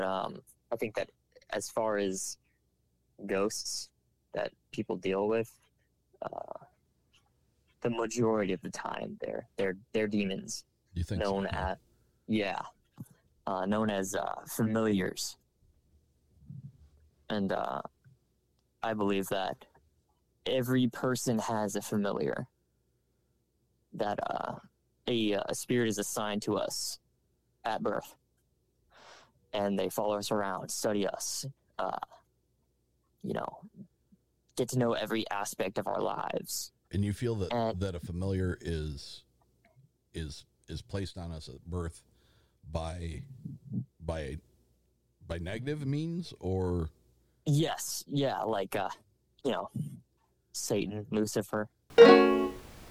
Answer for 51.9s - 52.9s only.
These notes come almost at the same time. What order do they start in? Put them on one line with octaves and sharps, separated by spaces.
A#4 A3 C#4 F#4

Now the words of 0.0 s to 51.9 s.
um, I think that as far as ghosts that people deal with, uh, the majority of the time they're they're they're demons You think known so? as yeah uh, known as uh, familiars. And uh, i believe that every person has a familiar that uh, a, a spirit is assigned to us at birth. And they follow us around study us uh, you know get to know every aspect of our lives. And you feel that And- that a familiar is is is placed on us at birth by by by negative means or Yes, yeah, like uh, you know, Satan, Lucifer,